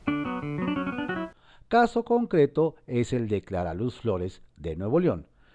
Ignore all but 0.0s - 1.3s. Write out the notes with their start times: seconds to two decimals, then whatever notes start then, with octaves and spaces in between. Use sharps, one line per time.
0.07 D3 D4
0.25 F#3 B3
0.42 D3
0.58 F#3 B3
0.68 D4
0.76 F#3 C#4
0.87 C#4
0.92 B3
0.98 D4
1.09 F#3 F#4
1.16 E4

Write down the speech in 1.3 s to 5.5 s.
Caso concreto es el de Clara Luz Flores de Nuevo León,